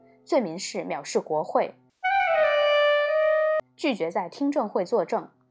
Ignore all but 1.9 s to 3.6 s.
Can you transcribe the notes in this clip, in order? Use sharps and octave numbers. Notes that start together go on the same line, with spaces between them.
F#5
G5
F#5
E5
D#5
D5
D#5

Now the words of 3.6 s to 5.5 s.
拒绝在听证会作证。